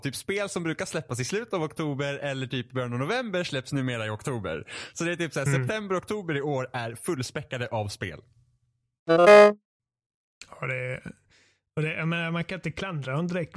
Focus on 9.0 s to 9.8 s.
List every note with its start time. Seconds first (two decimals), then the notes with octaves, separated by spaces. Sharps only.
9.09 E3
9.18 F3
9.27 G#3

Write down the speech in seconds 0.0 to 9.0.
Typ spel som brukar släppas i slutet av oktober eller typ början av november släpps numera i oktober. Så det är typ såhär, mm. september, oktober i år är fullspäckade av spel.